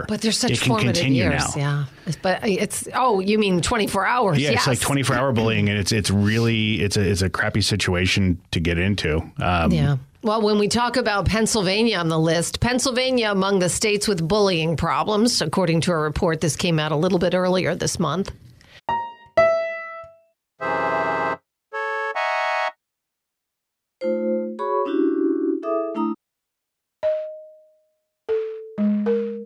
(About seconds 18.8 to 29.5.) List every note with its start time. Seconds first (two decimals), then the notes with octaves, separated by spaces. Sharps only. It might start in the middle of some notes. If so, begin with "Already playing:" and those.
18.89 A#5
19.37 E5
20.61 F#2 C3 E3 G#4 C5 E5
21.73 A4 C#5
22.15 D#5 E5 F#5 G#5 A#5 C#6
24.01 A3 D#4 F4 C5
24.59 F#4 G#4 C#5 B5 C#6
24.85 C#4 D4 E4 F#4 G4
25.63 E4 G#4 A4 E5 D6 D#6
25.95 A3 D4 E4 A#5 D#6
27.03 D#5
28.29 A4
28.78 G#3
29.06 A#4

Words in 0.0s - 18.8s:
But there's such it can formative continue years, now. yeah. But it's oh, you mean 24 hours? Yeah, it's like 24 hour bullying, and it's it's really it's a it's a crappy situation to get into. Um, Yeah. Well, when we talk about Pennsylvania on the list, Pennsylvania among the states with bullying problems, according to a report this came out a little bit earlier this month.